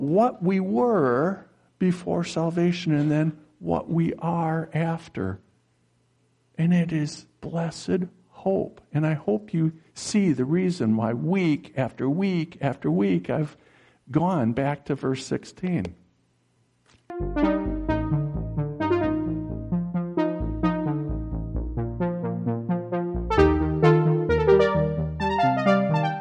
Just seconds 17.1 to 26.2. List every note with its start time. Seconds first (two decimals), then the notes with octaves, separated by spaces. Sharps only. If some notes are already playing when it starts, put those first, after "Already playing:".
Already playing: F4
17.20 G1
17.36 D4
17.42 G3 D#4
17.66 G1
17.88 A1 D#4
18.11 D3
18.34 A1
18.57 D3
18.80 G2 D#4
18.90 F4
19.01 A1 D#4
19.26 A1
19.49 A1
19.72 F3
19.94 F3
20.17 F3 D#4
20.40 A1
20.63 F3 D#4
20.86 D3
21.09 A1
21.32 A1
21.54 A#1
21.77 A#2
22.00 F3
22.23 A#2
22.46 A#2
22.69 F3
22.92 F3
23.14 A#1
23.30 A4
23.37 D#2 D#4 G4
23.60 D#3
23.83 D#3 F4 A4
24.05 D#3
24.29 D#2 A#4
24.38 A4
24.47 G3 G4 A#4
24.59 A#4 D5
24.75 D#2
24.97 D#2
25.20 G3 A5
25.29 A#5
25.38 C3 F5 A5
25.57 D#5
25.66 G3 D5 F5
25.89 D#3 A5
26.03 G5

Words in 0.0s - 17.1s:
what we were before salvation and then what we are after. And it is blessed hope. And I hope you see the reason why week after week after week I've gone back to verse 16.